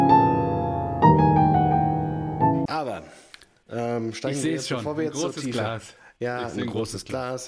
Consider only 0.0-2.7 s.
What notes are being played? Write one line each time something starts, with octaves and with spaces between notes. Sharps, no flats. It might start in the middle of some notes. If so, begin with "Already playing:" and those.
Already playing: F1 F2 C#3 G#5
A5
F1 D#2 D#3 G3 A#5
G#5
G5
F#5
G5
C#3 E3 A5